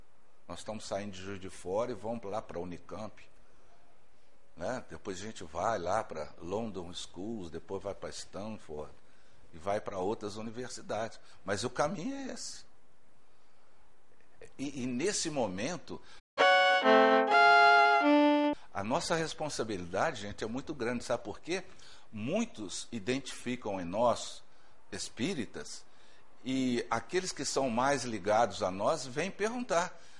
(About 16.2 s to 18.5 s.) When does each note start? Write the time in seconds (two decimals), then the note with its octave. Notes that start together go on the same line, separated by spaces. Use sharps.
16.38 C#5 F#5
16.84 A3 C4
17.27 G#4 F5
18.03 D4